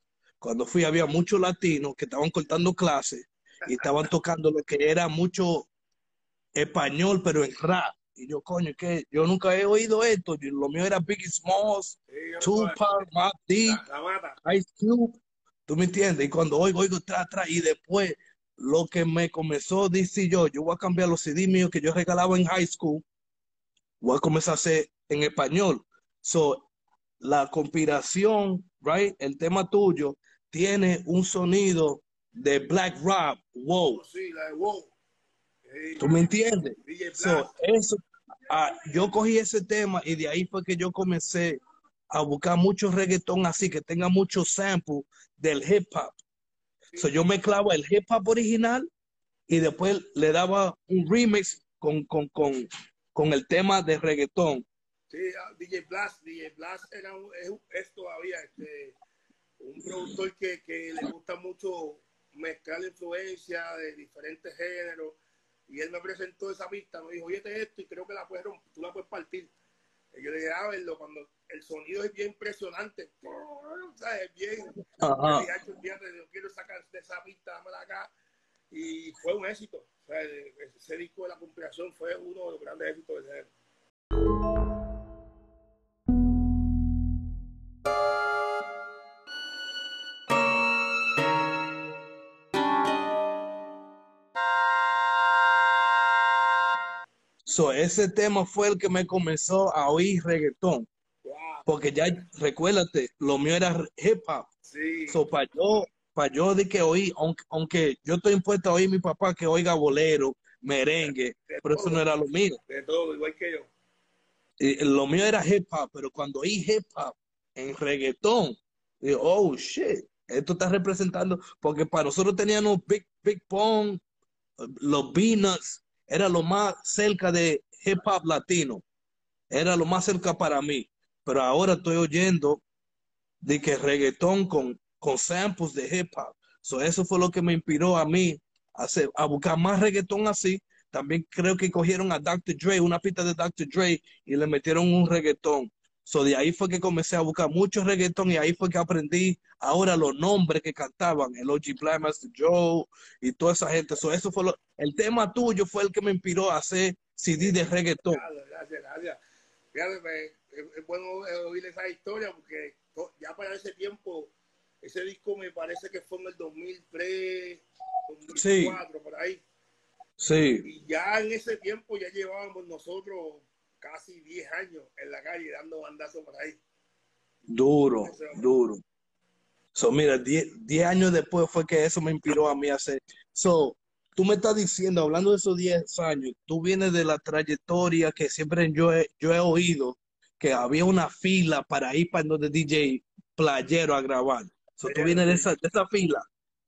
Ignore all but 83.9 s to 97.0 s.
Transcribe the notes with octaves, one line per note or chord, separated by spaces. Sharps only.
F#1 E4 G#4 A4
G#3 C6
E5
A1
E1 B3
G#4 D5 F5 F6
F#6
A#3 C#5 E6 F6
D#3 A#4 C#5
G3 C#4 D4
D4 D#5
C5 F5 A#5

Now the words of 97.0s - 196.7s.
So, ese tema fue el que me comenzó a oír reggaetón. Wow. Porque ya, recuérdate, lo mío era hip hop. Sí. So, para yo para yo de que oí, aunque, aunque, yo estoy impuesto a oír mi papá que oiga bolero, merengue, de pero todo, eso no era lo mío. De todo, igual que yo. Y lo mío era hip hop, pero cuando oí hip hop en reggaetón, digo, oh shit, esto está representando, porque para nosotros teníamos Big, Big Pong, los Beanuts, era lo más cerca de hip hop latino, era lo más cerca para mí, pero ahora estoy oyendo de que reggaetón con con samples de hip hop. So, eso fue lo que me inspiró a mí a, hacer, a buscar más reggaetón así. También creo que cogieron a Dr. Dre, una pista de Dr. Dre, y le metieron un reggaetón. So, de ahí fue que comencé a buscar mucho reggaetón y ahí fue que aprendí ahora los nombres que cantaban, el OG Black Master Joe y toda esa gente. So, eso fue lo, el tema tuyo fue el que me inspiró a hacer CD de reggaetón. Gracias, gracias. Fíjate, es bueno oír esa historia porque ya para ese tiempo ese disco me parece que fue en el 2003, 2004, sí. por ahí. Sí. Y ya en ese tiempo ya llevábamos nosotros casi 10 años en la calle dando bandazos por ahí. Duro, duro. So, mira, 10 años después fue que eso me inspiró a mí a hacer. So, tú me estás diciendo, hablando de esos 10 años, tú vienes de la trayectoria que siempre yo he, yo he oído, que había una fila para ir para donde DJ Playero a grabar. So, tú vienes de esa, de esa fila.